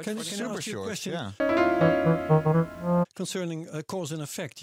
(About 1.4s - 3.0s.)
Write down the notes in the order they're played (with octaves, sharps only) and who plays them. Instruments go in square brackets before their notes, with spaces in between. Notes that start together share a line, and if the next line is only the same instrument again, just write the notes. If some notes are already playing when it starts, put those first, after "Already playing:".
Already playing: [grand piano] C#4 D#4
E4
D#4 F4
[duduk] E3 [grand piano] C#4 D#4
[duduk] E3
D#3
D#3
E3
F3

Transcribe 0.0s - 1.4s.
Can, for can I Super ask you a short, question yeah.